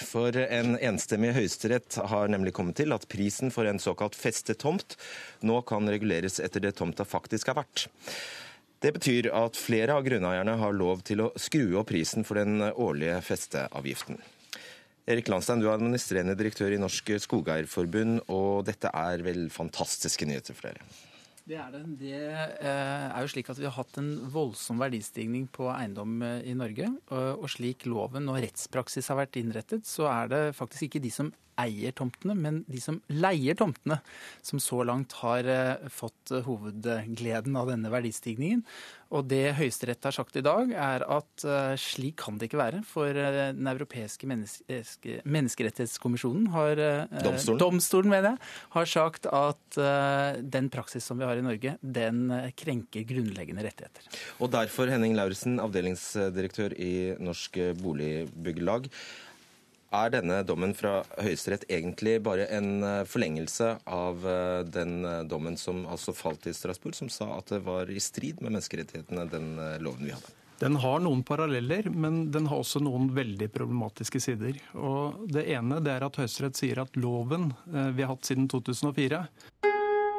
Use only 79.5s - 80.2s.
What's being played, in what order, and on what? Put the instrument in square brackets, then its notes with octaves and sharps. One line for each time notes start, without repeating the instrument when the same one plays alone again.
[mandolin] G#4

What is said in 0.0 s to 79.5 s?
For en enstemmig Høyesterett har nemlig kommet til at prisen for en såkalt festetomt nå kan reguleres etter det tomta faktisk er verdt. Det betyr at flere av grunneierne har lov til å skru opp prisen for den årlige festeavgiften. Erik Landstein, du er administrerende direktør i Norsk Skogeierforbund, og dette er vel fantastiske nyheter for dere? Det er det. Det eh, er jo slik at vi har hatt en voldsom verdistigning på eiendom eh, i Norge. Og slik loven og rettspraksis har vært innrettet, så er det faktisk ikke de som eier tomtene, men de som leier tomtene, som så langt har eh, fått eh, hovedgleden av denne verdistigningen. Og det Høyesterett har sagt i dag, er at eh, slik kan det ikke være. For Den europeiske menneske, menneskerettighetskommisjonen har Domstolen. Domstolen mener jeg, har sagt at den praksis som vi har i Norge, den krenker grunnleggende rettigheter. Og derfor, Henning Lauritzen, avdelingsdirektør i Norsk Boligbyggelag. Er denne dommen fra Høyesterett egentlig bare en eh, forlengelse av eh, den eh, dommen som altså falt i Strasbourg, som sa at det var i strid med menneskerettighetene, den loven vi hadde? Den har noen paralleller, men den har også noen veldig problematiske sider. Og Det ene det er at Høyesterett sier at loven vi har hatt siden 2004,